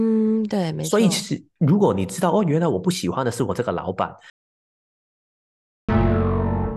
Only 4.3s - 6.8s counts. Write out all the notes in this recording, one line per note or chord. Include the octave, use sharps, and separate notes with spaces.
F#1 A#2 A3